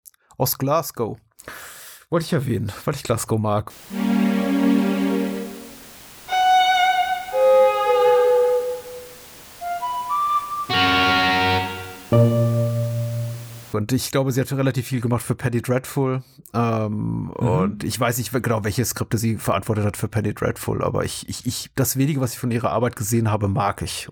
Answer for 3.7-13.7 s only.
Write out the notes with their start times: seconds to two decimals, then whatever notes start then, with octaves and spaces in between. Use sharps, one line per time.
3.88 G3 A#3 C#4
6.29 F#5
7.34 G#4 C5
7.86 B4
9.61 F5
9.81 B5
10.09 D6
10.70 F#4 A#4
12.12 A#2 D5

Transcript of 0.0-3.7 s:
aus Glasgow. Wollte ich erwähnen, weil ich Glasgow mag.